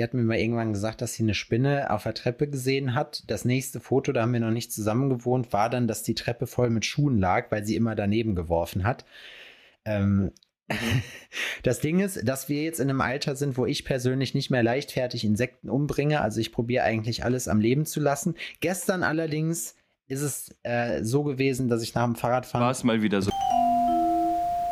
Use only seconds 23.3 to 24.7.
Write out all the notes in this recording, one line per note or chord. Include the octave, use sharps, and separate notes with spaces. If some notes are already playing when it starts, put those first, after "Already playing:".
G5
F#5
B3 F5
E4